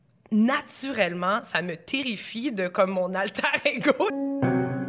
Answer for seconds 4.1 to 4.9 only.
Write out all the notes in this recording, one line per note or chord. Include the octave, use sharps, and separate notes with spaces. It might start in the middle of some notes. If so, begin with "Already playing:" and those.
Already playing: C#4
C3 F#3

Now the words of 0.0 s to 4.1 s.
naturellement, ça me terrifie de comme mon alter ego.